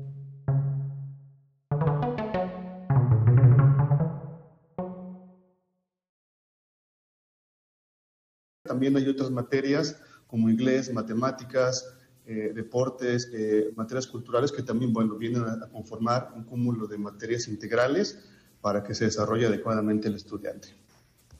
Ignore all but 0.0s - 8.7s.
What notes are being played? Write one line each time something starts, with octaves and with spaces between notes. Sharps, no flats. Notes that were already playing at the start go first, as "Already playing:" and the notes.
Already playing: C#3
C#3
D3
E3
D3
B3
A3
F#3
C#3
B2
A2
B2
C#3
B2
D3
C#3
D3
D3
E3
F#3